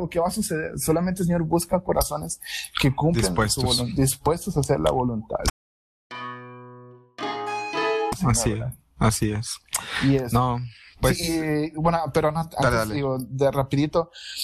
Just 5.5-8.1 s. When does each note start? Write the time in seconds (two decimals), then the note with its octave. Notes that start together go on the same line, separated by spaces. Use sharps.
6.11 B2
7.18 A#2 D#4 G#4
7.46 G#5
7.73 E4 G#4 A4